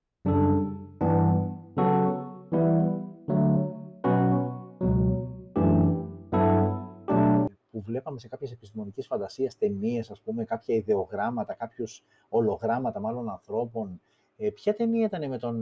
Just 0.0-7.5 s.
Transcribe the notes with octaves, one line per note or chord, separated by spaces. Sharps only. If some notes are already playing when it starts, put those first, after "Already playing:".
F#2 C#3 G3 D4 A4
G2 E3 B3 D4
C#3 F#3 B3 F#4 A4
E3 G3 B3 E4 B4
D3 F#3 A3
B2 F#3 C#4 F#4 B4
C#2 B2 F#3
F#2 E3 A3 D4 G4
G2 F#3 B3 E4 A4
B2 F#3 A3 D4 G4